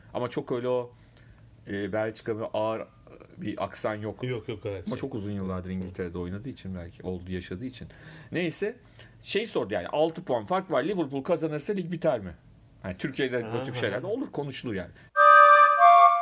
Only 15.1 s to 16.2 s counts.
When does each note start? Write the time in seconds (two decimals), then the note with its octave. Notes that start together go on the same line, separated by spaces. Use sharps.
15.16 D5 D6 D#6 G6
15.78 F5 C#6 D6